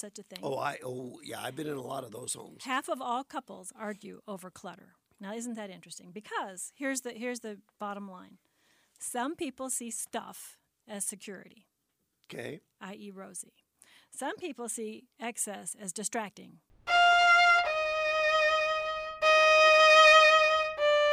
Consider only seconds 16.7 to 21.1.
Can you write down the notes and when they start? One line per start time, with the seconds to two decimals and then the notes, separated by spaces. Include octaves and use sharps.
16.88 F5
17.67 D#5
19.23 D#5
20.79 D5